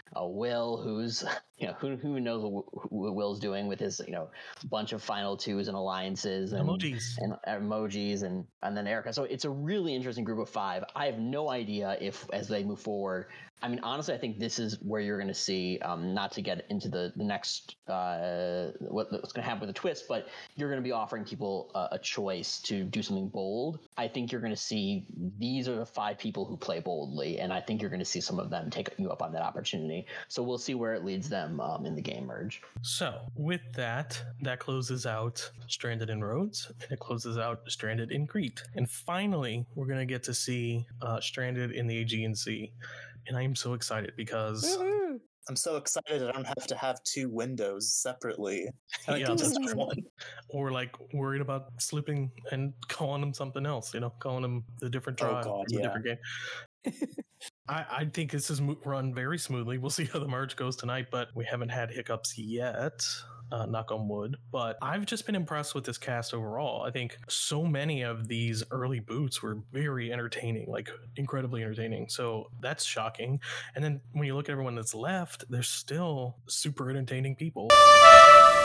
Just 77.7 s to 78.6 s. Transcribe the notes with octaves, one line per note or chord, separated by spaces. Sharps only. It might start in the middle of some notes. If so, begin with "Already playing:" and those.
Already playing: D5
E5